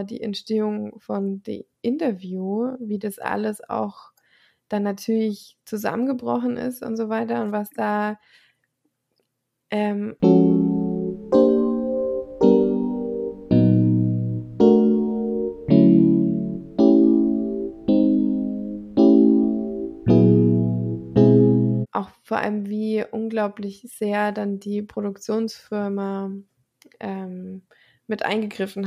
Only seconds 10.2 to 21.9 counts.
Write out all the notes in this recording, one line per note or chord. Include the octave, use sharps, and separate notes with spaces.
F3 G#3 C#4 F#4 A4
A#3 D4 G4 C5
G3 B3 D4 G4 A#4
A#2 F#3 B3 D#4
A3 D4 F#4 A#4
D3 F#3 A3 C#4 E4
A3 C#4 E4 G4
G#3 C4 D#4
A3 C#4 E4 G4
A#2 F#3 B3 E4 G#4
B2 G#3 C4 E4 G#4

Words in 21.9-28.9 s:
auch vor allem wie unglaublich sehr dann die Produktionsfirma ähm, mit eingegriffen